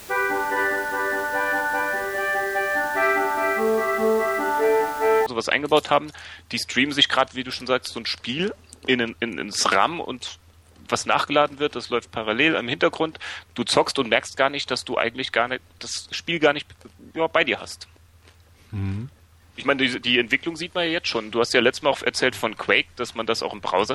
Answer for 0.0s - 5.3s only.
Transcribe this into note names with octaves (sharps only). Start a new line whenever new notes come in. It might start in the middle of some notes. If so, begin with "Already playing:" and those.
G4 B4 G5
D4
G4 B4 D5
D4
G4 B4 D5
D4
B4 D5 G5
D4
B4 D5 G5
G4
D5 G5
G4
D5 G5
D4
G4 E5 G5
D4
G4 E5 G5
A3
G4 E5
A3
G4 E5
D4
A4 E5 G5
D4
A4 E5 G5